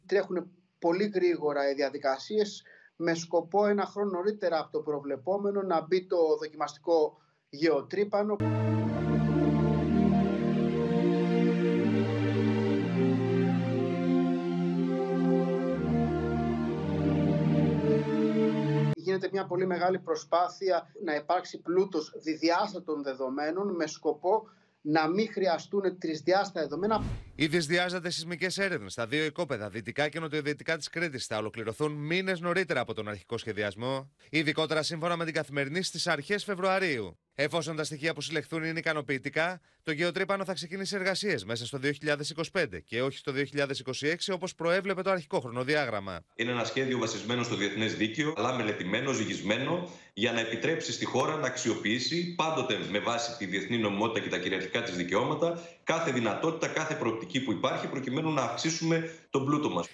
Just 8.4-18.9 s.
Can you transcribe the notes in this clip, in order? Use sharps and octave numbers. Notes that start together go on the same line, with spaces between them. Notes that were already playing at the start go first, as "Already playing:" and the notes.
Already playing: A2 A3 D#4 A4
D#2 D#3 A3 D4 F4
D#2 D#3 G3 A#3 F4
F3 A#3 D4 F4 A#4
A2 A3 D4 G4 A#4
A#2 F3 C4 G4
F3 C4 F4
F3 C4 G4
D#2 D#3 A#3 F4
F2 D#3 G3 A#3 D4
D3 A3 D#4 A4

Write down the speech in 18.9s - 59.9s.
Γίνεται μια πολύ μεγάλη προσπάθεια να υπάρξει πλούτος διδιάστατων δεδομένων με σκοπό να μην χρειαστούν τρισδιάστα δεδομένα. Οι δυσδιάστατε σεισμικές έρευνες στα δύο οικόπεδα, δυτικά και νοτιοδυτικά της Κρήτης, θα ολοκληρωθούν μήνες νωρίτερα από τον αρχικό σχεδιασμό, ειδικότερα σύμφωνα με την καθημερινή στις αρχές Φεβρουαρίου. Εφόσον τα στοιχεία που συλλεχθούν είναι ικανοποιητικά, το γεωτρύπανο θα ξεκινήσει εργασίες μέσα στο 2025 και όχι στο 2026 όπως προέβλεπε το αρχικό χρονοδιάγραμμα. Είναι ένα σχέδιο βασισμένο στο διεθνές δίκαιο, αλλά μελετημένο, ζυγισμένο, για να επιτρέψει στη χώρα να αξιοποιήσει, πάντοτε με βάση τη διεθνή νομιμότητα και τα κυριαρχικά της δικαιώματα, κάθε δυνατότητα, κάθε προοπτική που υπάρχει, προκειμένου να αυξήσουμε τον πλούτο μας.